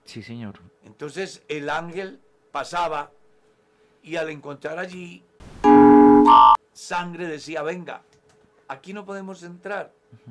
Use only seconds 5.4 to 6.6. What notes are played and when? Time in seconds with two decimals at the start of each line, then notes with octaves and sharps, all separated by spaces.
5.64 B3 D4 G#4 G#5 B5
6.25 A5 A#5 C6 D6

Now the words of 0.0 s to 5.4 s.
Sí, señor. Entonces el ángel pasaba y al encontrar allí